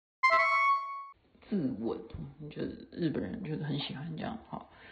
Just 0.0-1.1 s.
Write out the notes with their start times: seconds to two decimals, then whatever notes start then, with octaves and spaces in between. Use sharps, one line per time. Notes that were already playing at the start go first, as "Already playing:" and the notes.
0.23 C6
0.31 E5
0.38 C#6